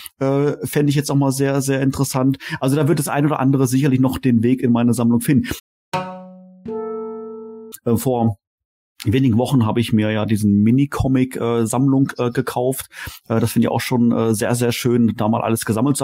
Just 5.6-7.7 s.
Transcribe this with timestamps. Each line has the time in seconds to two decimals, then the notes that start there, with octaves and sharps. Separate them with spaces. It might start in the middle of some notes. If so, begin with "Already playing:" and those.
5.93 F#3
6.66 A#3 A4